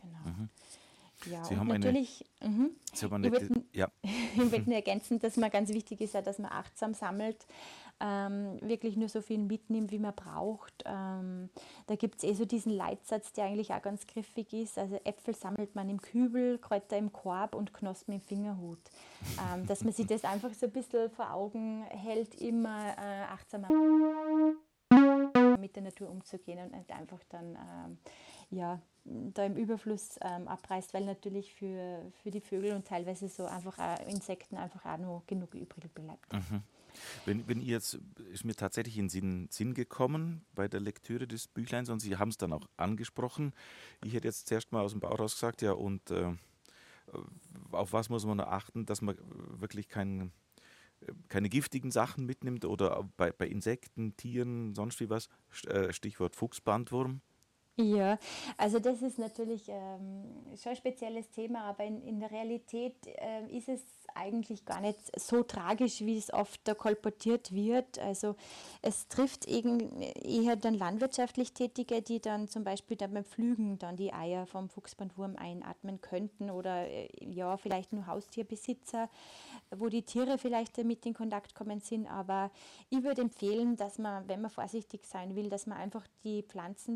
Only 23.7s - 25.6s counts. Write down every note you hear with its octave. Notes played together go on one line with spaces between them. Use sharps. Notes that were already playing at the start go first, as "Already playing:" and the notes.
Already playing: D#4
B3
C#4
B3